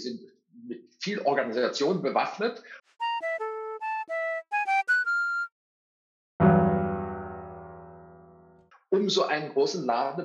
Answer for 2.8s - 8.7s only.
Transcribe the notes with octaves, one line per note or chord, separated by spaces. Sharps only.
A#5
E5
A4
A5
E5
G#5
G5
F#6
F6
E2 G2 F#3